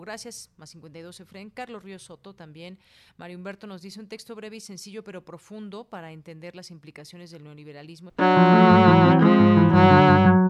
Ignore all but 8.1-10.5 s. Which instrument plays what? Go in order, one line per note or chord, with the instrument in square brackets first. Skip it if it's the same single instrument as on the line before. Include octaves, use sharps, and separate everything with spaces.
[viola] F#3 [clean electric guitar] D4
[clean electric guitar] F3
A3
G#2
E3
C4
[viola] F3 [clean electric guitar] G#3
[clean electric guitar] G#2
E3
[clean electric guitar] G2 [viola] F#3
[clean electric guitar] D3
G2
F#3